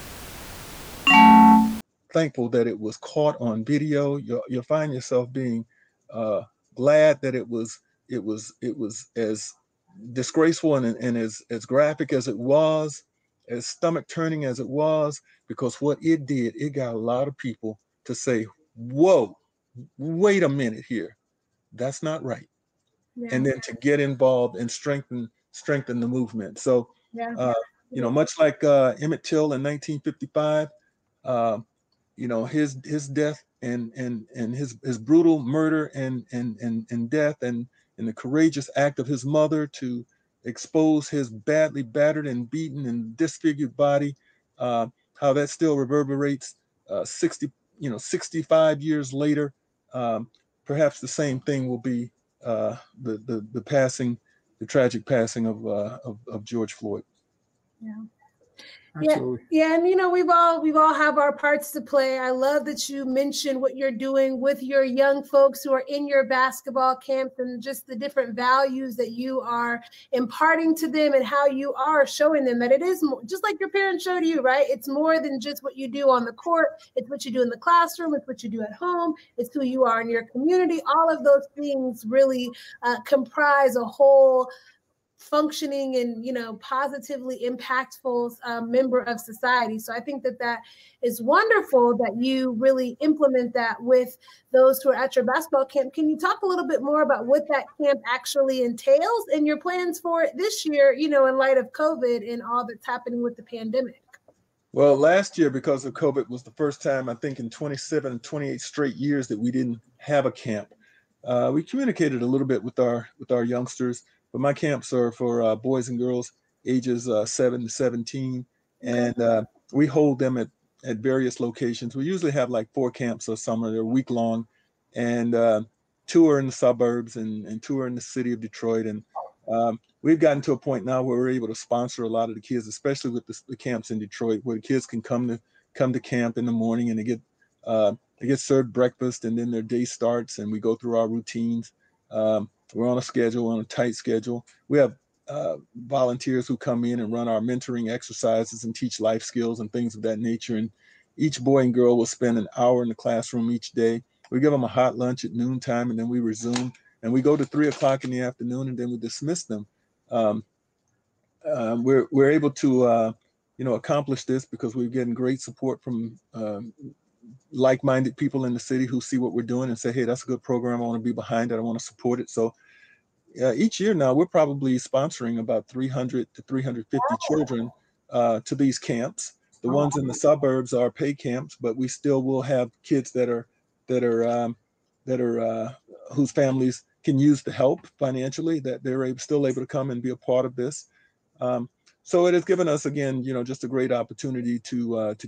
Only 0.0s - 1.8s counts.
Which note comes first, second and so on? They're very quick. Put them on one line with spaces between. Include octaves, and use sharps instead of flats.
C#4 F#3 A3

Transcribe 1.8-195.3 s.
thankful that it was caught on video. You you find yourself being uh, glad that it was it was it was as disgraceful and, and as as graphic as it was as stomach turning as it was because what it did it got a lot of people to say whoa wait a minute here that's not right yeah. and then to get involved and strengthen strengthen the movement so yeah. uh, you know much like uh, emmett till in 1955 uh, you know his his death and and and his his brutal murder and and and, and death and and the courageous act of his mother to expose his badly battered and beaten and disfigured body uh, how that still reverberates uh, 60 you know 65 years later um, perhaps the same thing will be uh, the, the, the passing the tragic passing of, uh, of, of George Floyd. Yeah. Absolutely. Yeah, yeah, and you know we've all we've all have our parts to play. I love that you mentioned what you're doing with your young folks who are in your basketball camp and just the different values that you are imparting to them and how you are showing them that it is more, just like your parents showed you, right? It's more than just what you do on the court. It's what you do in the classroom. It's what you do at home. It's who you are in your community. All of those things really uh, comprise a whole functioning and you know positively impactful um, member of society. So i think that that is wonderful that you really implement that with those who are at your basketball camp. Can you talk a little bit more about what that camp actually entails and your plans for it this year you know in light of covid and all that's happening with the pandemic? Well last year because of covid was the first time i think in 27 28 straight years that we didn't have a camp. Uh, we communicated a little bit with our with our youngsters but my camps are for uh, boys and girls ages uh, 7 to 17 and uh, we hold them at, at various locations. We usually have like four camps a summer. They're week long and uh, two are in the suburbs and, and two are in the city of detroit. And um, we've gotten to a point now where we're able to sponsor a lot of the kids especially with the, the camps in detroit where the kids can come to come to camp in the morning and they get uh, they get served breakfast and then their day starts and we go through our routines. Um, we're on a schedule, on a tight schedule. We have uh, volunteers who come in and run our mentoring exercises and teach life skills and things of that nature. And each boy and girl will spend an hour in the classroom each day. We give them a hot lunch at noontime and then we resume. And we go to three o'clock in the afternoon and then we dismiss them. Um, uh, we're, we're able to, uh, you know, accomplish this because we're getting great support from um, like-minded people in the city who see what we're doing and say, "Hey, that's a good program. I want to be behind it. I want to support it." So uh, each year now, we're probably sponsoring about 300 to 350 children uh, to these camps. The ones in the suburbs are pay camps, but we still will have kids that are that are um, that are uh, whose families can use the help financially that they're able, still able to come and be a part of this. Um, so it has given us again, you know, just a great opportunity to uh, to